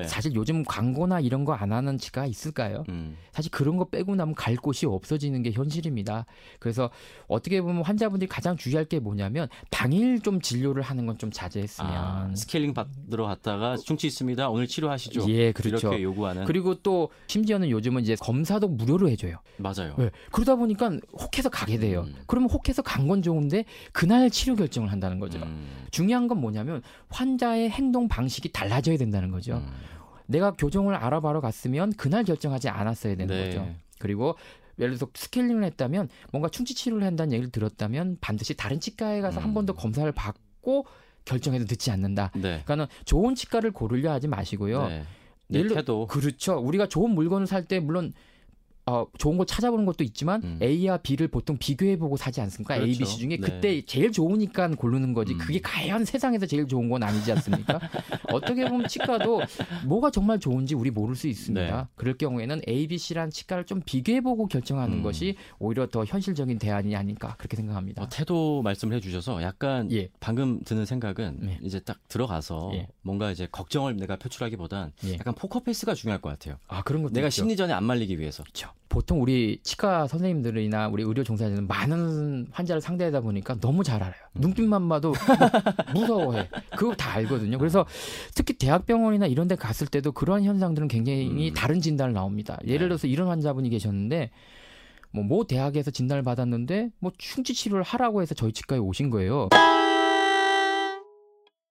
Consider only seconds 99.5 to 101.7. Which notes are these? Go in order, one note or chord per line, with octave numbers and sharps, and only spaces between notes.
E4 G4 G#4 G#5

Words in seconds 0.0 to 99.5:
사실 요즘 광고나 이런 거 안 하는 치과 있을까요? 음. 사실 그런 거 빼고 나면 갈 곳이 없어지는 게 현실입니다. 그래서 어떻게 보면 환자분들이 가장 주의할 게 뭐냐면 당일 좀 진료를 하는 건 좀 자제했으면 아, 스케일링 받으러 갔다가 충치 있습니다. 오늘 치료하시죠. 예, 그렇죠. 이렇게 요구하는 그리고 또 심지어 심지어는 요즘은 이제 검사도 무료로 해줘요. 맞아요. 네. 그러다 보니까 혹해서 가게 돼요. 음. 그러면 혹해서 간 건 좋은데 그날 치료 결정을 한다는 거죠. 음. 중요한 건 뭐냐면 환자의 행동 방식이 달라져야 된다는 거죠. 음. 내가 교정을 알아봐러 갔으면 그날 결정하지 않았어야 되는 네. 거죠. 그리고 예를 들어서 스케일링을 했다면 뭔가 충치 치료를 한다는 얘기를 들었다면 반드시 다른 치과에 가서 한번 더 검사를 받고 결정해도 늦지 않는다. 네. 그러니까는 좋은 치과를 고르려 하지 마시고요. 네. 내 태도. 그렇죠. 우리가 좋은 물건을 살 때 물론 어, 좋은 걸 찾아보는 것도 있지만 음. A와 B를 보통 비교해보고 사지 않습니까? 그렇죠. A, B, C 중에 네. 그때 제일 좋으니까 고르는 거지. 음. 그게 과연 세상에서 제일 좋은 건 아니지 않습니까? 어떻게 보면 치과도 뭐가 정말 좋은지 우리 모를 수 있습니다. 네. 그럴 경우에는 A, B, C란 치과를 좀 비교해보고 결정하는 음. 것이 오히려 더 현실적인 대안이 아닐까 그렇게 생각합니다. 어, 태도 말씀을 해주셔서 약간 예. 방금 드는 생각은 예. 이제 딱 들어가서 예. 뭔가 이제 걱정을 내가 표출하기보단 예. 약간 포커페이스가 중요할 것 같아요. 아 그런 것도 내가. 심리전에 안 말리기 위해서. 그렇죠. 보통 우리 치과 선생님들이나 우리 의료 종사자들은 많은 환자를 상대하다 보니까 너무 잘 알아요. 음. 눈빛만 봐도 무서워해. 그거 다 알거든요. 그래서 특히 대학병원이나 이런 데 갔을 때도 그러한 현상들은 굉장히 음. 다른 진단을 나옵니다. 예를 네. 들어서 이런 환자분이 계셨는데 뭐, 모 대학에서 진단을 받았는데, 뭐, 충치 치료를 하라고 해서 저희 치과에 오신 거예요.